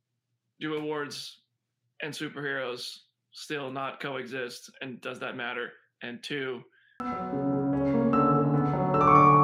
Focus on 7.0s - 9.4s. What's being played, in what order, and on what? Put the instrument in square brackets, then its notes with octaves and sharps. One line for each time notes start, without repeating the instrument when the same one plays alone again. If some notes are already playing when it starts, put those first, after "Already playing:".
Already playing: [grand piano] B3 E6
F#3
C#3
C#3
C#4
A#3
D3 E6
D3
B3
F#3
D3 E6
D6
C#6
D3 D6